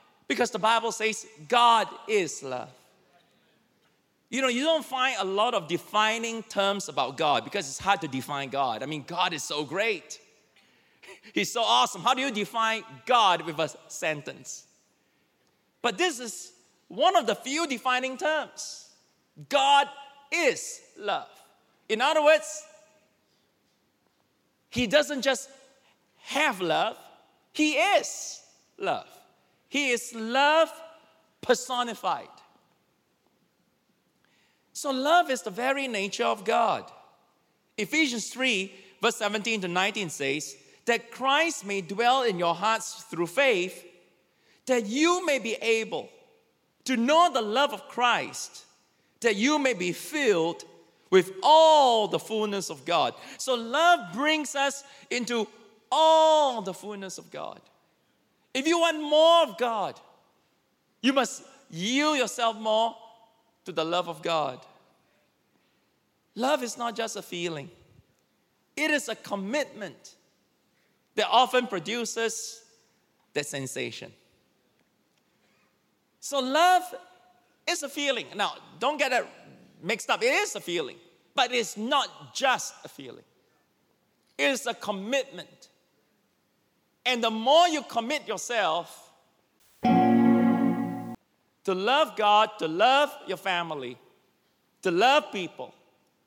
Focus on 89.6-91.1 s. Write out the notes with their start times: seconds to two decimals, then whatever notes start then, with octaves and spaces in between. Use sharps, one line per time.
89.85 A#2 F3 A#3 C#4 F#5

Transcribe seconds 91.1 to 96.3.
to love God, to love your family, to love people,